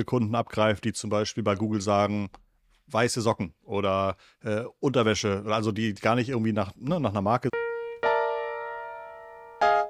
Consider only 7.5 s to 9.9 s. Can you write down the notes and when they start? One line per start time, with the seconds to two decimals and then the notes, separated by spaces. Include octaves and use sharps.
7.53 A#4
8.03 A#4 D5 E5 A5 A#5
9.61 G#4 D#5 F5 G#5